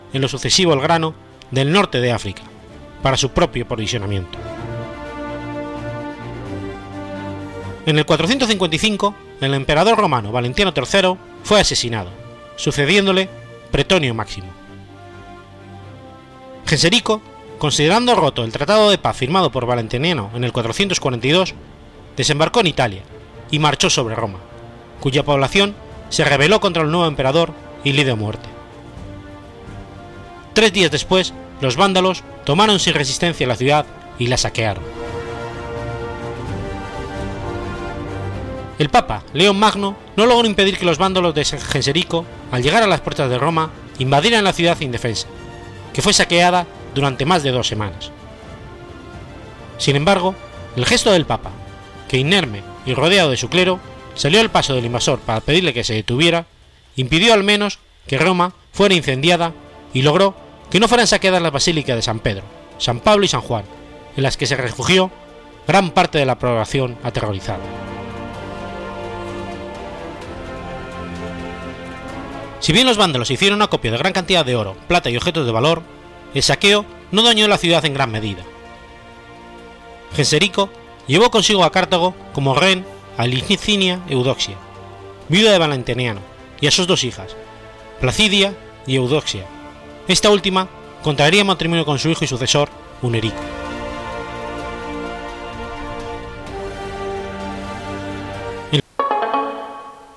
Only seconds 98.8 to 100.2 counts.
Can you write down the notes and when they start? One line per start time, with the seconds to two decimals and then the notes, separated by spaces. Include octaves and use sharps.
98.99 C#5
99.11 G#4
99.22 A3
99.34 C#4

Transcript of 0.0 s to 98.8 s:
en lo sucesivo el grano del norte de África, para su propio aprovisionamiento. En el 455, el emperador romano Valentiano III fue asesinado, sucediéndole Pretonio Máximo. Genserico, considerando roto el tratado de paz firmado por Valentiniano en el 442, desembarcó en Italia y marchó sobre Roma, cuya población se rebeló contra el nuevo emperador y le dio muerte. Tres días después, los vándalos tomaron sin resistencia la ciudad y la saquearon. El Papa, León Magno, no logró impedir que los vándalos de Genserico, al llegar a las puertas de Roma, invadieran la ciudad indefensa, que fue saqueada durante más de dos semanas. Sin embargo, el gesto del Papa, que inerme y rodeado de su clero, salió al paso del invasor para pedirle que se detuviera, impidió al menos que Roma fuera incendiada y logró que no fueran saqueadas las basílicas de San Pedro, San Pablo y San Juan, en las que se refugió gran parte de la población aterrorizada. Si bien los vándalos hicieron acopio de gran cantidad de oro, plata y objetos de valor, el saqueo no dañó la ciudad en gran medida. Genserico llevó consigo a Cartago como rehén a Licinia Eudoxia, viuda de Valentiniano, y a sus dos hijas, Placidia y Eudoxia. Esta última contraería matrimonio con su hijo y sucesor, Unerico. En